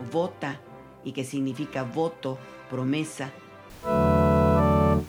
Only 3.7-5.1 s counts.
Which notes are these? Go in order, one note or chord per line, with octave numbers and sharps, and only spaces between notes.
E2 D3 F#3 A3 B4 E5
A4 D5